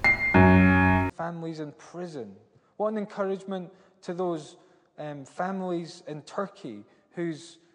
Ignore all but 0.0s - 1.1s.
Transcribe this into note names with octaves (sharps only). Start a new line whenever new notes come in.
C7
F#2